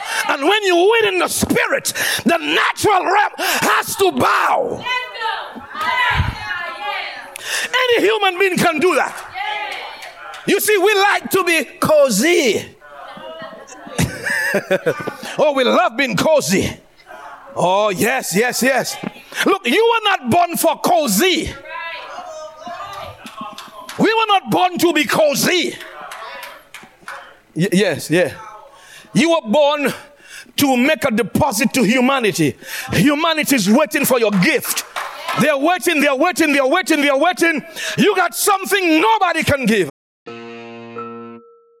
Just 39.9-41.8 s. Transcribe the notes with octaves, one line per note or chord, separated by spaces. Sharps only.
A#3 F4 A#4
A#4 E6